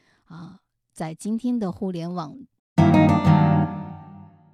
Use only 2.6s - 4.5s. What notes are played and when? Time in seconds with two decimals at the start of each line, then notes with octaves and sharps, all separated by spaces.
2.78 G2 D#3 F#3 A#3 E4
2.94 D#4
3.09 D4
3.25 G2 D#3 F#3 A#3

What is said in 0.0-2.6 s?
啊，在今天的互联网